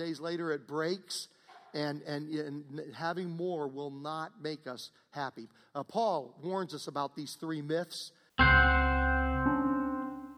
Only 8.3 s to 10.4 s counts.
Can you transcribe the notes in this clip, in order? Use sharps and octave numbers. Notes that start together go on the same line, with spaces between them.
C#2 C#3 C4 C5 F#5
C#4 D4